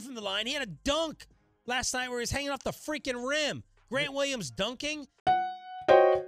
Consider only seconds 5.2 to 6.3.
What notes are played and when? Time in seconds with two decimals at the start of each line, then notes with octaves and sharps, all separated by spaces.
5.27 F#5
5.88 F#4 C5 C#5 D#5 G5